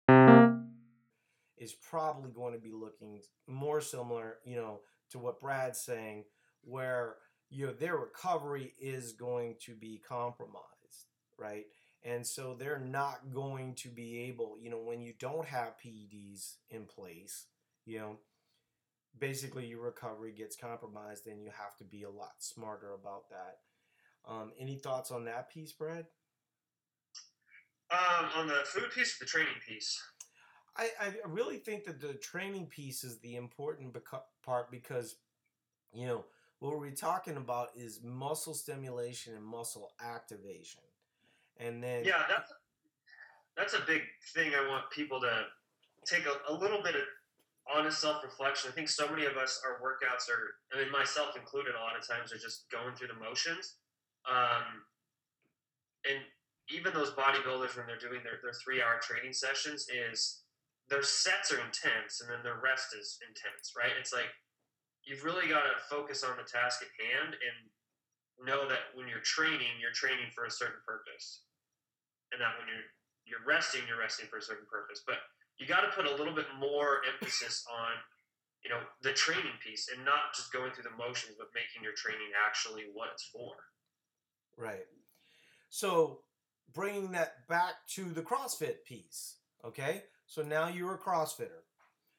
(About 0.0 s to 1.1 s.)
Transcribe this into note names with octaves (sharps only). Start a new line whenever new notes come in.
C3
A#3